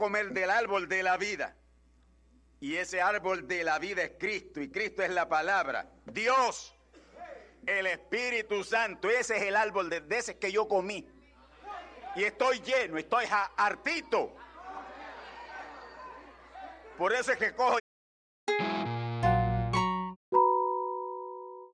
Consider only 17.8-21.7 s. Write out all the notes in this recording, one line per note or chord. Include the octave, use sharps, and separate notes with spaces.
G#4
F#3 G#3 E4
A#2
A#1 F#3 F4 F#5
F#3 A#5 B5 C#6
F#4 B4 A#5 B5